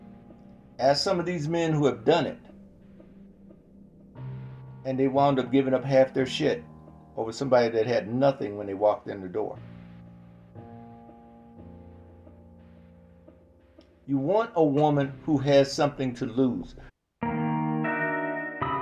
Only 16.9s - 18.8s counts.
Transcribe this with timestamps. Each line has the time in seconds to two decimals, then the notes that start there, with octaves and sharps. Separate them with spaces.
17.23 D#3 A#3
17.84 D4 D#4 F#4 A#4 E5
18.61 C#3 G4 B5 D#6 E6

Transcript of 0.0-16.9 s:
Ask some of these men who have done it and they wound up giving up half their shit over somebody that had nothing when they walked in the door. You want a woman who has something to lose.